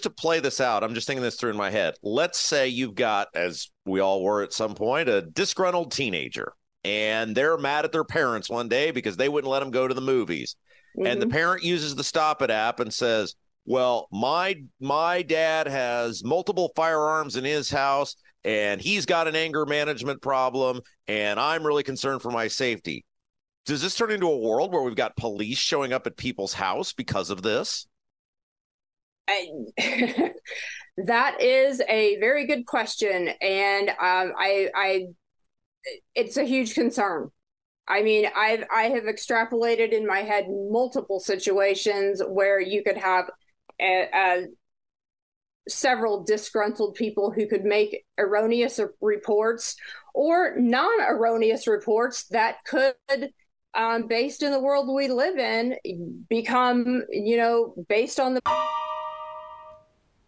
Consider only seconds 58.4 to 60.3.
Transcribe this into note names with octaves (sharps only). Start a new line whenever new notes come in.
D#5 A#5 B5 D6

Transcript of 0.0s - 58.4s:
to play this out, I'm just thinking this through in my head. Let's say you've got, as we all were at some point, a disgruntled teenager, and they're mad at their parents one day because they wouldn't let them go to the movies. Mm-hmm. And the mm-hmm. parent uses the Stop It app and says, well, my my dad has multiple firearms in his house and he's got an anger management problem and I'm really concerned for my safety. Does this turn into a world where we've got police showing up at people's house because of this? I, that is a very good question, and um, I, I, it's a huge concern. I mean, I've I have extrapolated in my head multiple situations where you could have a, a several disgruntled people who could make erroneous reports or non erroneous reports that could, um, based in the world we live in, become, you know, based on the